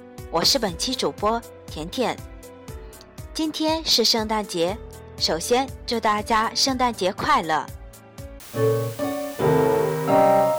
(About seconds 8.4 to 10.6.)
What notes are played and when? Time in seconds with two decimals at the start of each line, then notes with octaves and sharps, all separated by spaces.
8.53 A#2 C#3 A4
8.99 C#4 D5 F#5
9.39 D#2 A2 C3 A#4 B4 F5
10.08 C3 F#3 G3 C#4 D#5 F5 A#5 E6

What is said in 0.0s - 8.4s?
我是本期主播甜甜。今天是圣诞节，首先祝大家圣诞节快乐。